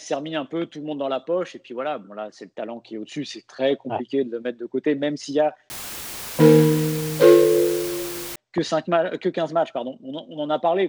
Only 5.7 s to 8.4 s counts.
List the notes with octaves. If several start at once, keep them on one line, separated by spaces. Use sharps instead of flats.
D#3 A#3 D#4 A#4 G#5
F4 A4 B4 C#5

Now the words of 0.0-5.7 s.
s'est remis un peu tout le monde dans la poche. Et puis voilà, bon là, c'est le talent qui est au-dessus. C'est très compliqué de le mettre de côté, même s'il y a